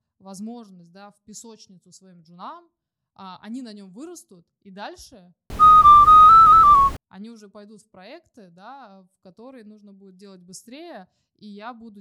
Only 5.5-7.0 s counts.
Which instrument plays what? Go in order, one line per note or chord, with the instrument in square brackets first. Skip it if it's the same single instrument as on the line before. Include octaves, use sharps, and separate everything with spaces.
[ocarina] D#6
D6
D#6
E6
D#6
E6
D6
C#6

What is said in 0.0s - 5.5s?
возможность, дав песочницу своим джунам, а, они на нем вырастут, и дальше